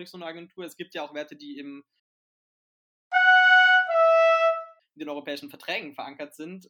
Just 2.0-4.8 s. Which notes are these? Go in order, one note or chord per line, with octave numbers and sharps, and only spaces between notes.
F#5
E5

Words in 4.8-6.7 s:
in den europäischen Verträgen verankert sind.